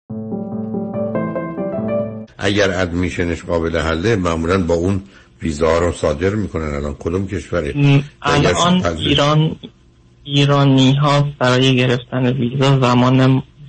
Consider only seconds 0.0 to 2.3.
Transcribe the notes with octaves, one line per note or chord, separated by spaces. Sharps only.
A2
G3
A2
G3
A2 D5
E3 C5
E3 C5
G3 D5
E5
A2
D5
A2